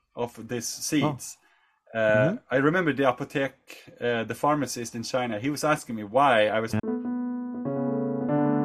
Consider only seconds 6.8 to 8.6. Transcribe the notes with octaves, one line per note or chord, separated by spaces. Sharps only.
A3
B3
B3
B3
C#3 C#4
B3
A3
B3
D3 D4
B3
A3